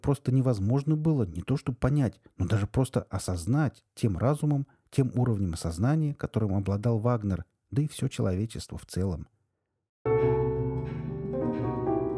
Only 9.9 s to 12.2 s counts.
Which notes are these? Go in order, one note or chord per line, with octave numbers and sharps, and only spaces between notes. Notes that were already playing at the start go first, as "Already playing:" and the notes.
C2 F#4 A4
C2
C3
C3
D#2
D#2
G3
G3
C4
B2 B3 D#4
C2
D#4 F#4
B2
E4 G4